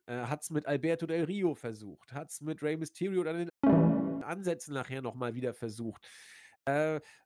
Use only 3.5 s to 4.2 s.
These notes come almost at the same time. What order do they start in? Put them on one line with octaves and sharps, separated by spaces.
C#4 A3 G3 E3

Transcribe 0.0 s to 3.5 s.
Äh, es mit Alberto Del Rio versucht, hat es mit Rey Mysterio dann in den